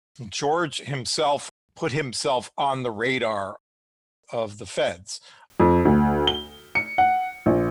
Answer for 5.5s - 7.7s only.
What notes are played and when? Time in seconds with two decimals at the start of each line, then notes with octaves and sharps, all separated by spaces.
5.60 F2
5.85 D2
6.27 G7
6.75 C#7
6.98 F#5
7.46 A#1